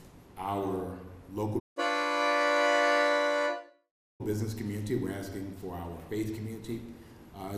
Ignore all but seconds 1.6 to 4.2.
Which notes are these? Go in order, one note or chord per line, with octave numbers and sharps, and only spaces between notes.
D4 F4 B4 C#5 D5 B5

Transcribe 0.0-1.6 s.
our local